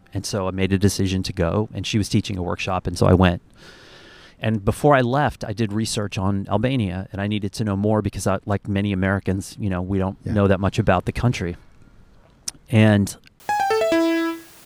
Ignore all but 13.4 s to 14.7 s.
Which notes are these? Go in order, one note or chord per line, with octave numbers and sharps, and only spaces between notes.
G#5
G5
A4
E5
E4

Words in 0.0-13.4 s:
And so I made a decision to go, and she was teaching a workshop, and so I went. And before I left, I did research on Albania, and I needed to know more because, I, like many Americans, you know, we don't Yeah. know that much about the country. And